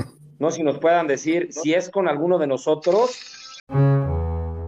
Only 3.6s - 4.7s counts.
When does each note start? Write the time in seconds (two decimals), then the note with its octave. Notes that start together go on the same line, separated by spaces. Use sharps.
3.70 C#3
4.06 E2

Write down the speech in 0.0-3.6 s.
no sé si nos puedan decir si es con alguno de nosotros